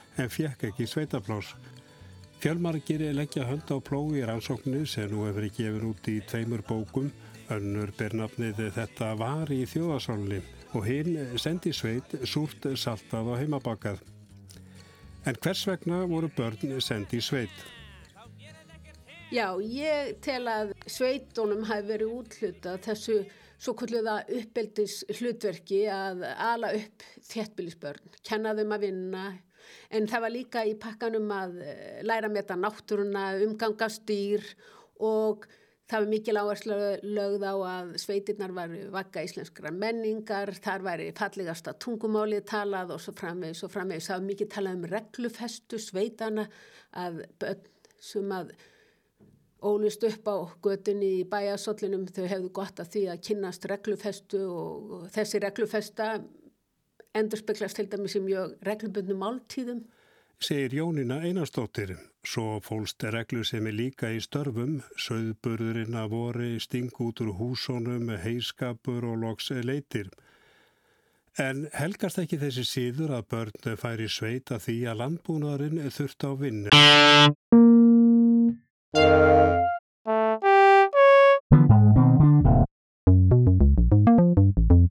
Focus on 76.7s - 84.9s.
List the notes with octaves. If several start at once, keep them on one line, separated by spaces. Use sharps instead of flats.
D3
A#3
F2 D#3 F5
A3
G4
C#5
D3 E3 F3 B3
G#2 G#3
B2 D#3 C4
D3 D4
D1 D#2 C3
F#2
B2
F#2
C#2
A#1
G#2
A#3
F3
G2
A1
F2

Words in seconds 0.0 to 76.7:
en fjekk ekki sveitaplás. Fjölmargir leggja hönd á plói í rannsóknu sem nú hefur ekki gefur út í tveimur bókum. Önnur bernafnið þetta var í þjóðasálinni og hinn sendi sveit súrt saltað og heimabakað. En hvers vegna voru börn sendi sveit? Já, ég tel að sveitunum hafi verið útluta þessu svo kulluða uppeldis hlutverki að ala upp þéttbílisbörn, kenna þeim að vinna en það var líka í pakkanum að eh, læra með þetta náttúruna, umgangast dýr og það var mikil áherslu lögð á að sveitirnar var vakka íslenskra menningar, þar væri fallegasta tungumálið talað og svo framvegis og framvegis. Það var mikið talað um reglufestu sveitana að sem að ólist upp á götunni í bæasóllinum þau hefðu gott að því að kynast reglufestu og þessi reglufesta endur speklast til dæmis í mjög reglubundnum máltíðum. segir Jónina Einarstóttir. Svo fólst reglu sem er líka í störfum, söðburðurinn að voru sting út úr húsónum, heiskapur og loks leitir. En helgast ekki þessi síður að börn færi sveita því að landbúnaðurinn þurft á vinni